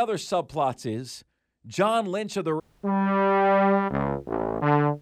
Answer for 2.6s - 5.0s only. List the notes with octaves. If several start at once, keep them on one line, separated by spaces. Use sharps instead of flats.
G3
C#2
A1
D3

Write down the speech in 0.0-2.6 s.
other subplots is John Lynch of the